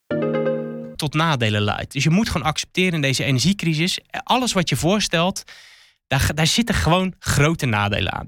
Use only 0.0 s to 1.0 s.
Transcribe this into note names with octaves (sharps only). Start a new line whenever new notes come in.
D#3 A#3 F4 A#4 D5
G#4 C5
G#4 C5
G#4 C5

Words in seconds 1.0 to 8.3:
tot nadelen leidt. Dus je moet gewoon accepteren in deze energiecrisis. Alles wat je voorstelt, daar, daar zitten gewoon grote nadelen aan.